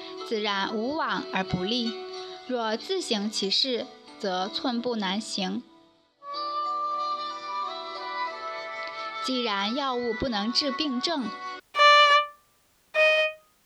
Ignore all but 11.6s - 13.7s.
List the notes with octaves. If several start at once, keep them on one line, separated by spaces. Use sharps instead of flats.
D5
D#5